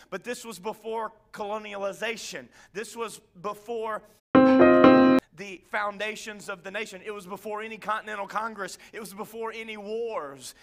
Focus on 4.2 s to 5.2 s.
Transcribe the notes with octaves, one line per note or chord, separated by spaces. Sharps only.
C4
F4 C5 D#5
C4